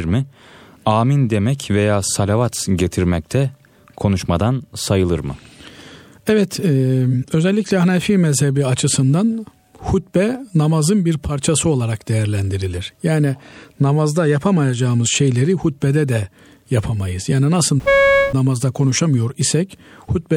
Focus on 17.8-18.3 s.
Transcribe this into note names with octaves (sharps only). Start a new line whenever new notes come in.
C#5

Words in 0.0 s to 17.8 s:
mi? Amin demek veya salavat getirmekte konuşmadan sayılır mı? Evet, e, özellikle Hanefi mezhebi açısından hutbe namazın bir parçası olarak değerlendirilir. Yani namazda yapamayacağımız şeyleri hutbede de yapamayız. Yani nasıl